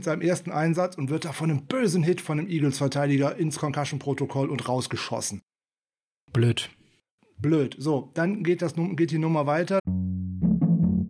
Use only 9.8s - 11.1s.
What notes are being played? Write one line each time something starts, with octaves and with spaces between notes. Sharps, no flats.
F#2
C#2 F3 G#3 A3
E3 F3 A3 C#4
G1 F2 F#3 A3